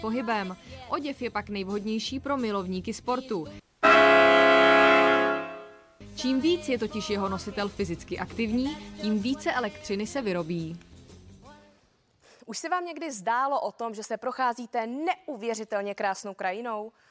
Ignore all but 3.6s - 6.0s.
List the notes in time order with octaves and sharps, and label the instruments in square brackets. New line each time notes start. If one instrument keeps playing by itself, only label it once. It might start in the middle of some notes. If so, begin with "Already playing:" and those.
[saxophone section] G#2 F3 C#4 E5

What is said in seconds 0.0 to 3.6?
pohybem. Oděv je pak nejvhodnější pro milovníky sportu.